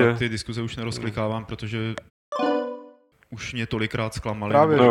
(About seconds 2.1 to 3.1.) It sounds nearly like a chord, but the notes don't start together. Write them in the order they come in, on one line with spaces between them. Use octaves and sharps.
D5 C5 B3 D4 B4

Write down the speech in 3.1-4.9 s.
už mě tolikrát zklamali Právě, nebo no.